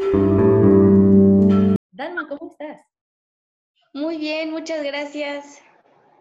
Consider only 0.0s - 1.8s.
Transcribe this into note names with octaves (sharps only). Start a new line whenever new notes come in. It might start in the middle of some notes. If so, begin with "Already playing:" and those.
Already playing: G4
G2 E4
A2 G4
G2 G3
G3
G3
A3